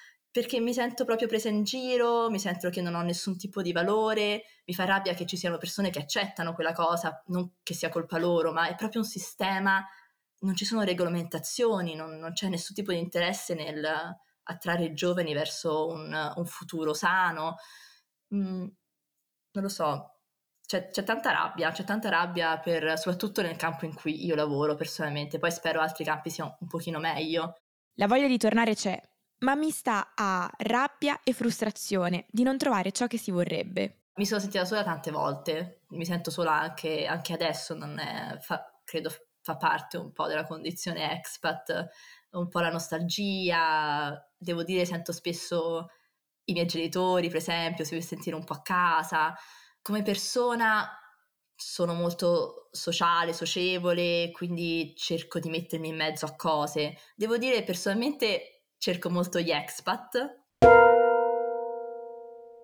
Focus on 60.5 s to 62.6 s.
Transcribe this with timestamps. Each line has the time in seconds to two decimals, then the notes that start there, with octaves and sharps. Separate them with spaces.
60.62 A#4 B4 F5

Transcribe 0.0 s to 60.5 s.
perché mi sento proprio presa in giro, mi sento che non ho nessun tipo di valore, mi fa rabbia che ci siano persone che accettano quella cosa, non che sia colpa loro, ma è proprio un sistema, non ci sono regolamentazioni, non, non c'è nessun tipo di interesse nel attrarre i giovani verso un, un futuro sano. Mm, non lo so, c'è, c'è, tanta rabbia, c'è tanta rabbia per, soprattutto nel campo in cui io lavoro personalmente, poi spero altri campi siano un pochino meglio. La voglia di tornare c'è, ma mi sta a rabbia e frustrazione di non trovare ciò che si vorrebbe. Mi sono sentita sola tante volte, mi sento sola anche, anche adesso, è, fa, credo fa parte un po' della condizione expat, un po' la nostalgia, devo dire sento spesso i miei genitori, per esempio, si vuole sentire un po' a casa, come persona sono molto sociale, socievole, quindi cerco di mettermi in mezzo a cose. Devo dire, personalmente cerco molto gli expat.